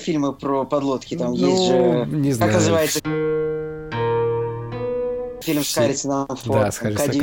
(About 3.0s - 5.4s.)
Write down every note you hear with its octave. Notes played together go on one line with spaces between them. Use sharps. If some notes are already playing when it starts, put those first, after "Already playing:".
D#3
A#2
B3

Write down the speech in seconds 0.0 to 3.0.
фильмы про подлодки. Там Ну, есть же... не знаю. Как называется